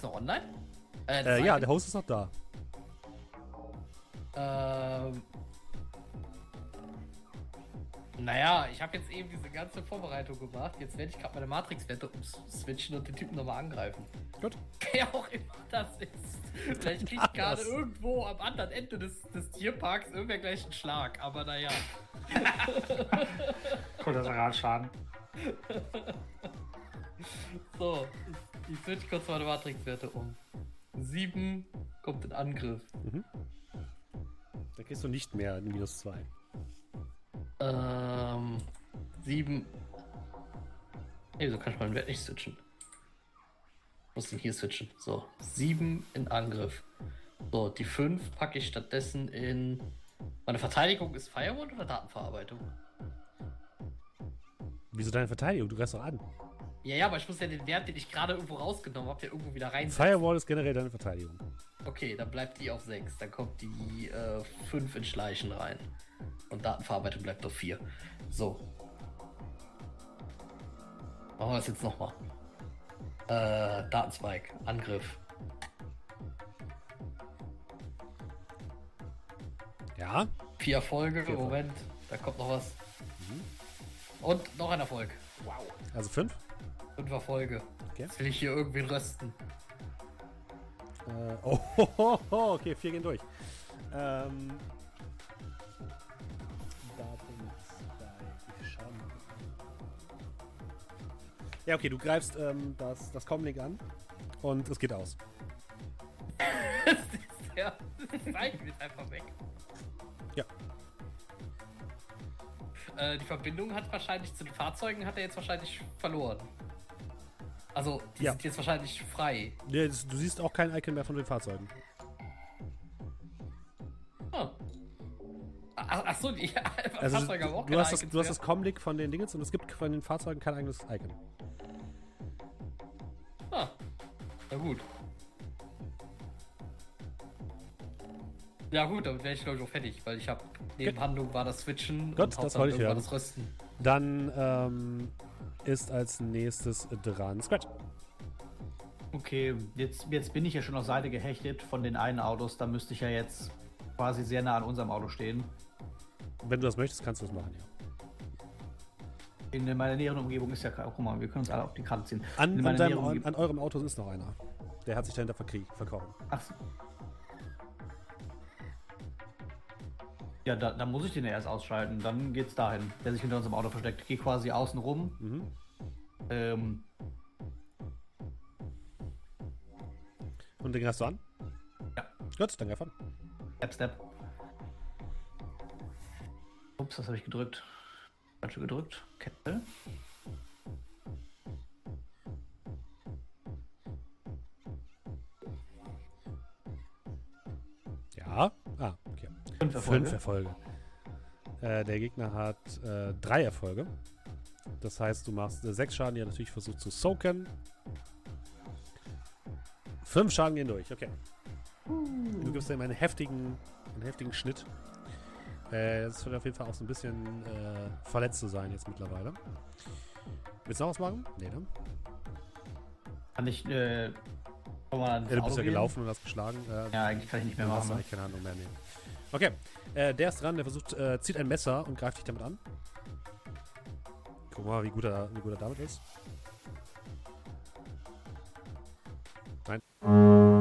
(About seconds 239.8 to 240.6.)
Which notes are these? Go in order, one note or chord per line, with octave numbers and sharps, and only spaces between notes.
G#2 G#3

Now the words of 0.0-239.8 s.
noch online? Äh, Äh, ja, der Host ist noch da. Ähm. Naja, ich habe jetzt eben diese ganze Vorbereitung gemacht. Jetzt werde ich gerade meine Matrix-Wette umswitchen und den Typen nochmal angreifen. Gut. Wer auch immer das ist. Vielleicht kriegt gerade Das- irgendwo am anderen Ende des, des Tierparks irgendwer gleich einen Schlag. Aber naja. Kollateralschaden. So, ich, ich switch kurz meine Matrix-Werte um. 7 kommt in Angriff. Da kriegst du nicht mehr in minus 2. Ähm. 7. Ey, so kann ich meinen Wert nicht switchen. Ich muss den hier switchen. So, 7 in Angriff. So, die 5 packe ich stattdessen in. Meine Verteidigung ist Firewall oder Datenverarbeitung? Wieso deine Verteidigung? Du greifst doch an. Ja, ja, aber ich muss ja den Wert, den ich gerade irgendwo rausgenommen habe, ja irgendwo wieder rein. Firewall ist generell deine Verteidigung. Okay, dann bleibt die auf 6. Dann kommt die äh, 5 in Schleichen rein. Und Datenverarbeitung bleibt auf 4. So. Machen wir das jetzt nochmal. Äh, Datenspike, Angriff. Ja? Vier Erfolge, Vier Erfolge. Moment, da kommt noch was. Und noch ein Erfolg. Wow. Also 5? Fünf Erfolge. Okay. Jetzt will ich hier irgendwie rösten. Äh, oh, ho, ho, ho, okay, vier gehen durch. Ähm. Ich. Ja, okay, du greifst ähm, das, das Comlink an und es geht aus. das ist ja. Das Zeichen ist einfach weg. Ja. Äh, die Verbindung hat wahrscheinlich zu den Fahrzeugen hat er jetzt wahrscheinlich verloren. Also, die Ja. sind jetzt wahrscheinlich frei. Ja, das- Du siehst auch kein Icon mehr von den Fahrzeugen. Ah. Ach, ach so, die Also Fahrzeuge haben auch du, hast das, du hast das Comlink von den Dingens und es gibt von den Fahrzeugen kein eigenes Icon. Ah. Na gut. Ja gut, damit wäre ich glaube ich auch fertig, weil ich habe Nebenhandlung war das Switchen Gut, das Hauptsache wollte ich irgendwann hören. das Rösten. Dann ähm, ist als nächstes dran Scratch. Okay, jetzt, jetzt bin ich ja schon auf Seite gehechtet von den einen Autos. Da müsste ich ja jetzt quasi sehr nah an unserem Auto stehen. Wenn du das möchtest, kannst du das machen, ja. In meiner näheren Umgebung ist ja. Guck mal, wir können uns alle auf die Karte ziehen. An, an, deinem, an, eurem Auto ist noch einer. Der hat sich dahinter verkrie- verkrochen. Ach so. Ja, da, da muss ich den ja erst ausschalten. Dann geht's dahin, der sich hinter unserem Auto versteckt. Gehe quasi außen rum. Mhm. Ähm, Und den hast du an? Ja. Gut, dann greif an. Step, Step. Ups, was habe ich gedrückt? Falsche gedrückt. Kette. Ja. Ah. Fünf Erfolge. Fünf Erfolge. Äh, der Gegner hat äh, drei Erfolge. Das heißt, du machst äh, sechs Schaden, die er natürlich versucht zu soaken. Fünf Schaden gehen durch, okay. Du gibst ihm einen heftigen, einen heftigen Schnitt. Äh, Es wird auf jeden Fall auch so ein bisschen äh, verletzt zu sein jetzt mittlerweile. Willst du noch was machen? Nee, ne? Kann ich, äh, mal Ja, du bist ja gehen? gelaufen und hast geschlagen. Äh, Ja, eigentlich kann ich nicht mehr Dann hast machen. du Ne? eigentlich keine Handlung mehr nehmen. Okay, äh, der ist dran, der versucht, äh, zieht ein Messer und greift dich damit an. Guck mal, wie gut er, wie gut er damit ist. Nein,